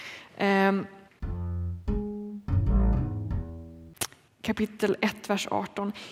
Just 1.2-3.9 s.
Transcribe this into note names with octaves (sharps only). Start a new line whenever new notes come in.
F2
G#3
F#2 A2
A1 G3
E2 G#2
E2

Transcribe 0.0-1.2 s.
Eh,